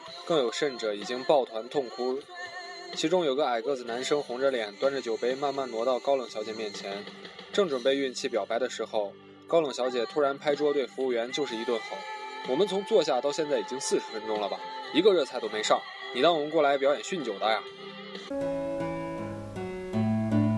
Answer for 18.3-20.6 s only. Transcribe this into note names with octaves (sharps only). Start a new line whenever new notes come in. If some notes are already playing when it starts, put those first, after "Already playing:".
Already playing: C#4
E3
E3
G#2
F#3
A2
A2 D4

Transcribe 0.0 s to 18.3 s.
更有甚者，已经抱团痛哭。其中有个矮个子男生，红着脸，端着酒杯，慢慢挪到高冷小姐面前，正准备运气表白的时候，高冷小姐突然拍桌对服务员就是一顿吼：“我们从坐下到现在已经四十分钟了吧，一个热菜都没上，你当我们过来表演酗酒的呀？”